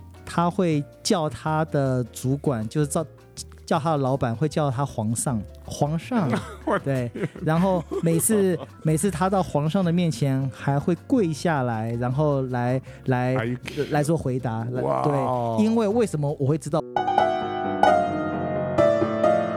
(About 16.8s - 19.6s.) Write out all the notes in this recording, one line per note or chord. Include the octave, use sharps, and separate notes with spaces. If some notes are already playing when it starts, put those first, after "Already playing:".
Already playing: B2
G#1 F#5
G5
G#1 E5 F#5
G#1
G2
F#5
F#1 D#5 F5
D#3
F#1
F#1
A2 D5 E5
A2
F3 D#5 F5